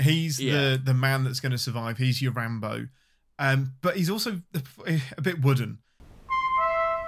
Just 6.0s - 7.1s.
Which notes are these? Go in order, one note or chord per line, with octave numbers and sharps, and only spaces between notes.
C6
E5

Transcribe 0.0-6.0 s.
He's Yeah. the the man that's going to survive. He's your Rambo, um, but he's also a bit wooden.